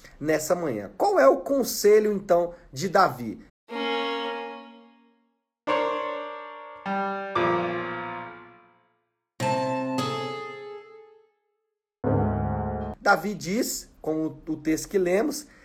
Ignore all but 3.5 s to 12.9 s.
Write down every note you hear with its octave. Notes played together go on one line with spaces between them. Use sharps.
A#3 C#4
D4 A#4 C5 C#5 C#6
G3
B1 A#2 F3 D6
C3 A5
G#4 A4
D2 G#2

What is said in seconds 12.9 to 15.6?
Davi diz, com o texto que lemos,